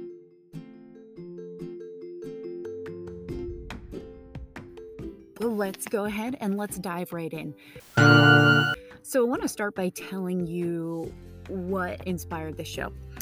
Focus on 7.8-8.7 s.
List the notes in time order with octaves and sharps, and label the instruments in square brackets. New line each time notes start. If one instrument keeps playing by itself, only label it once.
[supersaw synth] A#2 [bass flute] D3 [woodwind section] F6 [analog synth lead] F#6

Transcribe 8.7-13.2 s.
So, I want to start by telling you what inspired the show.